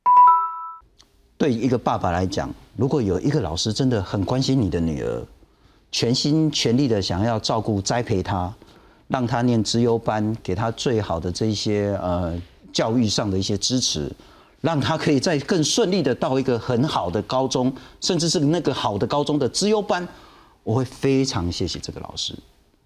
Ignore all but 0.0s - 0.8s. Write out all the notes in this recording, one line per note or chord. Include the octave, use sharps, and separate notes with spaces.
B5
B5
E6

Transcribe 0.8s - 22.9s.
对一个爸爸来讲，如果有一个老师真的很关心你的女儿，全心全力的想要照顾、栽培她，让她念资优班，给她最好的这一些呃教育上的一些支持。让他可以再更顺利的到一个很好的高中，甚至是那个好的高中的资优班，我会非常谢谢这个老师，